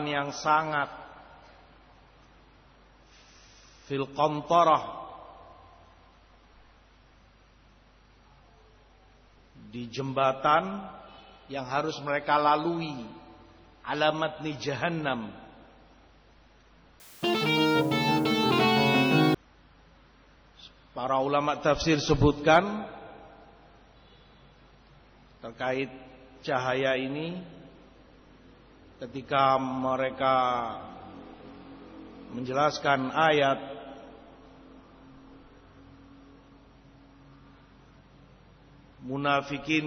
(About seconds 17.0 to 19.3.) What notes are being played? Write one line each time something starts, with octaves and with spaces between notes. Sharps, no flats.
A3 F4
A4
D#3 A#4
D#4
C#3
D#2 A4
D#3
A3 A4
C3
F4
A3 F#4
C#3
C4
D#3